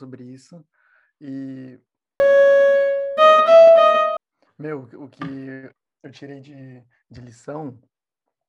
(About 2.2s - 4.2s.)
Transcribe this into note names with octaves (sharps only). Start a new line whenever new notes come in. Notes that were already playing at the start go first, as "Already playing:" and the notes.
Already playing: C#5
D#5
E5
D#5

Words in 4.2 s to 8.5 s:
meu, o que eu tirei de, de lição